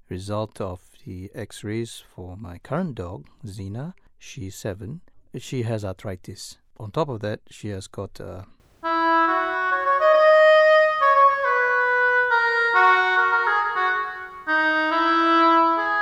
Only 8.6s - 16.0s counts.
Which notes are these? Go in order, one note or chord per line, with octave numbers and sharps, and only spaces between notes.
E4
F#4
C#5
C#5
D#5
D#5
C#5
C#5
C#5
B4
A#4
F#4
A#4
A#4
G#4
F#4
D#4
E4
G#4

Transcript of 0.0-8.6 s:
result of the X-rays for my current dog, Zena. She's seven. She has arthritis. On top of that, she has got uh,